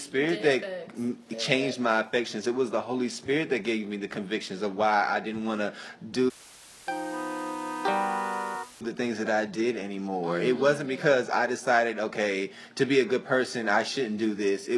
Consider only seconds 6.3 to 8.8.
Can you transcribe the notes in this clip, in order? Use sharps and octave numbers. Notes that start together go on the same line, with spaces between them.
F3 D#4 G5
B3
G3 F#4 G4 A#4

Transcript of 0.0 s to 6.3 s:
Spirit Yeah, that facts. m- changed my affections. It was the Holy Spirit that gave me the convictions of why I didn't want to do